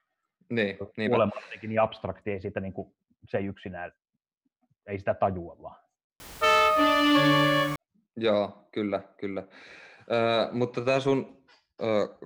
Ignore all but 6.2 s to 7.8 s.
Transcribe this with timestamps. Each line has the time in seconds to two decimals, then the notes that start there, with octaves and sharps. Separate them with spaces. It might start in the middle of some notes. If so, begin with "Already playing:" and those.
6.42 A4 D#5
6.78 D4 D5
7.15 D3 C#5 C#6